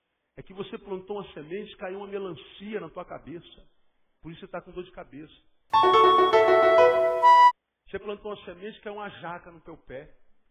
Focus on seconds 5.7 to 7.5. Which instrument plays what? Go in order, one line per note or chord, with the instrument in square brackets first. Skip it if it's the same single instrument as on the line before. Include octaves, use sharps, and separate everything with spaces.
[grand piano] A5 [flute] C#6
[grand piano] F#4
A4
F#4
F#4
[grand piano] A4 [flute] E5
[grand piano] F#4
F#4
B4
[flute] B5